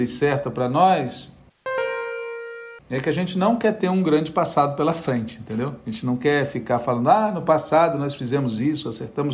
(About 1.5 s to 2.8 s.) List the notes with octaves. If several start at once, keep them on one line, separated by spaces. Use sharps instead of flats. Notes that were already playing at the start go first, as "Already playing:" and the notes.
C5
A#4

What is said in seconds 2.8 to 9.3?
é que a gente não quer ter um grande passado pela frente, entendeu? A gente não quer ficar falando, ah, no passado nós fizemos isso, acertamos